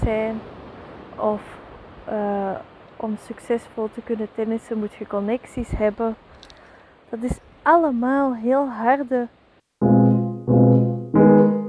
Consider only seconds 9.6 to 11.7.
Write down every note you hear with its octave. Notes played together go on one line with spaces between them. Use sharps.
B2 G#3 C4 F4
B2 G#3 C4 F4
D#3 G#3 B3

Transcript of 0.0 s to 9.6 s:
zijn. Of uh, om succesvol te kunnen tennissen moet je connecties hebben. Dat is allemaal heel harde